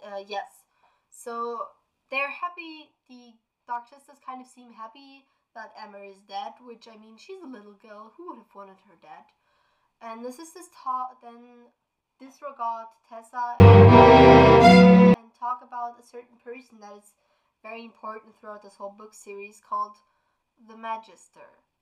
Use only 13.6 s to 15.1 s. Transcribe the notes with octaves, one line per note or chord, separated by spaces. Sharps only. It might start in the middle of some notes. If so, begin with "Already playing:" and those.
Already playing: G2 D3 F3 A#3
E2 C3 E3 G3 A#3
A2 F#3 B3 F5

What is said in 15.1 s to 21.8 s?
and talk about a certain person that is very important throughout this whole book series called the magister.